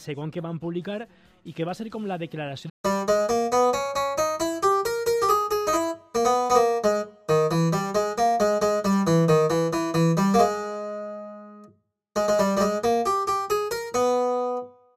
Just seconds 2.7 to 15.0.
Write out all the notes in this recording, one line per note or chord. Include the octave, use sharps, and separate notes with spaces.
G3
G#3
A#3
B3
C#4
C#4
D#4
E4
G4
A#4
A#4
G4
G#4
G#4
D#4
E4
A#3
B3
B3
A#3
G#3
D#3
E3
G3
G#3
A#3
G#3
G#3
G3
E3
D#3
E3
E3
E3
G3
A#3
G#3
G#3
G#3
G3
G3
G#3
A#3
G4
G4
G#4
A#4
B3